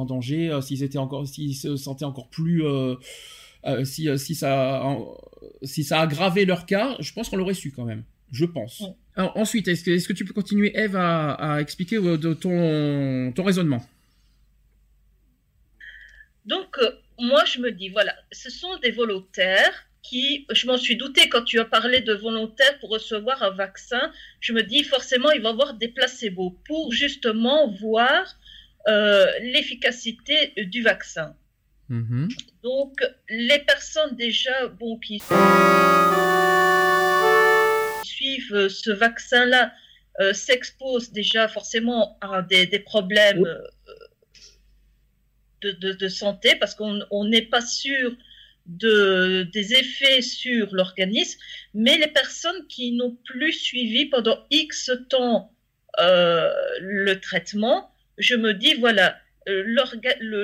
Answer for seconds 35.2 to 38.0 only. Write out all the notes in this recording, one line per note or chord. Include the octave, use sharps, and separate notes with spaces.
F3 G3 C#4 E4 D#6
F#4 D5
A4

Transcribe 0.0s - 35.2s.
en danger, s'ils étaient encore, s'ils se sentaient encore plus, si, si ça, si ça aggravait leur cas, je pense qu'on l'aurait su quand même. Je pense. Alors, ensuite, est-ce que, tu peux continuer, Eve, à, à expliquer euh, de ton, ton raisonnement? Donc, euh, moi, je me dis, voilà, ce sont des volontaires qui, je m'en suis douté quand tu as parlé de volontaires pour recevoir un vaccin, je me dis forcément, il va y avoir des placebos pour justement voir euh, l'efficacité du vaccin. Mm-hmm. Donc, les personnes déjà bon, qui